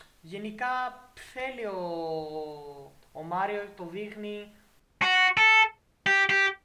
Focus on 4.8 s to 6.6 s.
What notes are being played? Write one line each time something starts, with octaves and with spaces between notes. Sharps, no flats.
F#4
A4
G4
G4